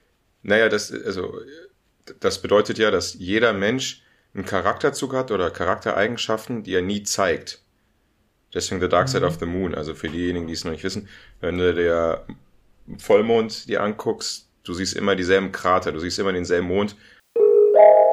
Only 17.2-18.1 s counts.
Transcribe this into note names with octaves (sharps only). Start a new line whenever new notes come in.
G#4 A#4
C5 D#5 E5 G#5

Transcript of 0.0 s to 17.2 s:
Naja, das, also, das bedeutet ja, dass jeder Mensch einen Charakterzug hat oder Charaktereigenschaften, die er nie zeigt. Deswegen The Dark Side mhm. of the Moon. Also für diejenigen, die es noch nicht wissen, wenn du der Vollmond dir anguckst, du siehst immer dieselben Krater, du siehst immer denselben Mond,